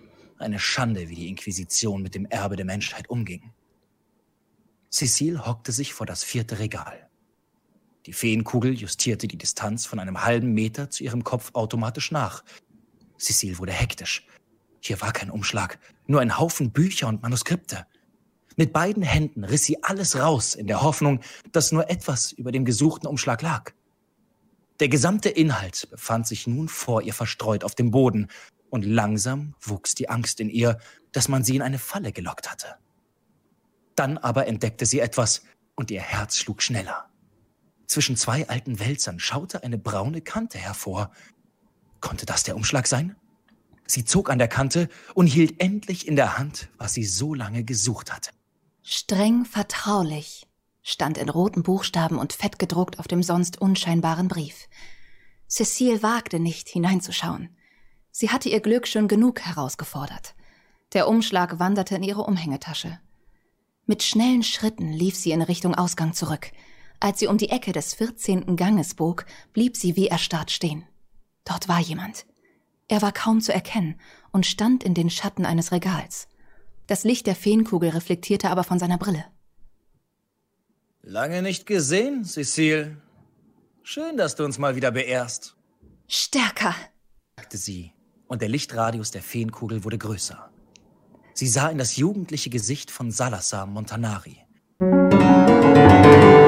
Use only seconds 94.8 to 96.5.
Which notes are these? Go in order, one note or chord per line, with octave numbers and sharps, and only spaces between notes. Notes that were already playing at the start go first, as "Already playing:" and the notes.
Already playing: F#3
C#4
D3 G3
F#3
C#4
E3 A#3
D3 C#4
D3
G2 F#3
D3 E3
C#3
D3 G3